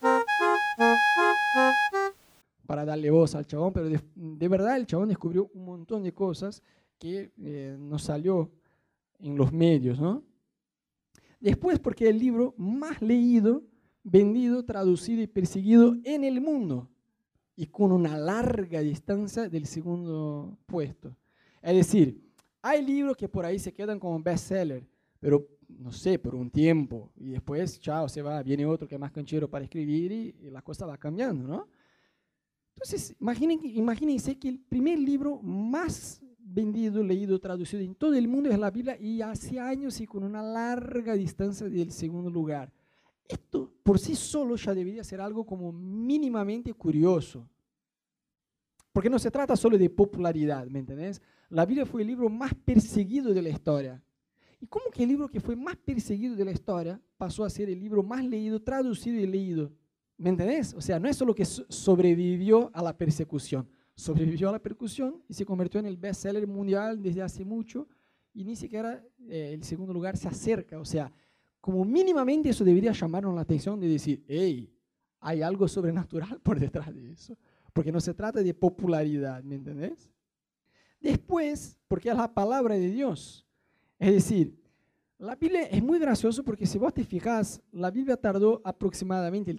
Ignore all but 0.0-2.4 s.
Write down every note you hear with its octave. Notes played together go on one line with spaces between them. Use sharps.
C4 A#4
G#5
F4 G#4
G#5
A#3 G#5
F4 G#4
C4
G4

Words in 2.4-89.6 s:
para darle voz al chabón, pero de, verdad el chabón descubrió un montón de cosas que eh, no salió en los medios, ¿no? Después, porque el libro más leído, vendido, traducido y perseguido en el mundo, y con una larga distancia del segundo puesto. Es decir, hay libros que por ahí se quedan como bestseller, pero no sé, por un tiempo. Y después, chao, se va, viene otro que es más canchero para escribir y, la cosa va cambiando, ¿no? Entonces, imagínense que el primer libro más vendido, leído, traducido en todo el mundo es la Biblia y hace años y con una larga distancia del segundo lugar. Esto por sí solo ya debería ser algo como mínimamente curioso. Porque no se trata solo de popularidad, ¿me entendés? La Biblia fue el libro más perseguido de la historia. ¿Y cómo que el libro que fue más perseguido de la historia pasó a ser el libro más leído, traducido y leído? ¿Me entendés? O sea, no es solo que sobrevivió a la persecución, sobrevivió a la persecución y se convirtió en el bestseller mundial desde hace mucho y ni siquiera eh, el segundo lugar se acerca. O sea, como mínimamente eso debería llamarnos la atención de decir, hey, hay algo sobrenatural por detrás de eso. Porque no se trata de popularidad, ¿me entendés? Después, porque es la palabra de Dios. Es decir, la Biblia es muy gracioso porque si vos te fijas, la Biblia tardó aproximadamente el